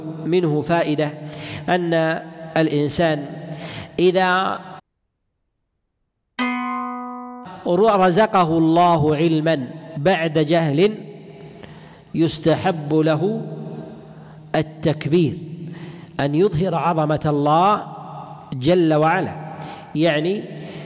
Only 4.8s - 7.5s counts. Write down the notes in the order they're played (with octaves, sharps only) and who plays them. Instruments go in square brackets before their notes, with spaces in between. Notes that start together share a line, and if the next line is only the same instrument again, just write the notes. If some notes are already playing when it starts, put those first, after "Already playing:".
[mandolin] B3 C6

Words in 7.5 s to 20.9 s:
رزقه الله علما بعد جهل يستحب له التكبير أن يظهر عظمة الله جل وعلا يعني